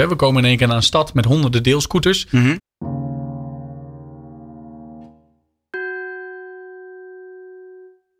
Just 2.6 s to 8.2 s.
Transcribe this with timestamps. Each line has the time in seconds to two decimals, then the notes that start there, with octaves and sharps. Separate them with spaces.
2.81 D#2 C#3
5.74 F#4 G6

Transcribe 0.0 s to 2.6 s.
Hè. We komen in één keer naar een stad met honderden deelscooters. Mhm.